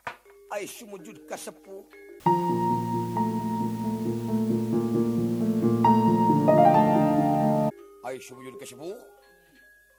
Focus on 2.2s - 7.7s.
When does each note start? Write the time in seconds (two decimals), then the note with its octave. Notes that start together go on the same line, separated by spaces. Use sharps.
2.26 F3 A#5
2.49 A#2
2.71 A#2
2.94 A#2
3.15 A3 A#5
3.39 A3
3.61 A#2
3.84 A3
4.05 A#2
4.28 A3
4.50 A#2
4.73 A#2
4.94 A#2
5.17 F3
5.40 A3
5.62 A#2
5.84 A3 A#5
6.07 F3
6.29 D3
6.48 D#5
6.52 F3
6.58 F5
6.65 G5
6.74 A3 A5
6.96 D3
7.18 D3
7.41 A3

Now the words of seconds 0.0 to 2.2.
Aisyu mujud kasepuh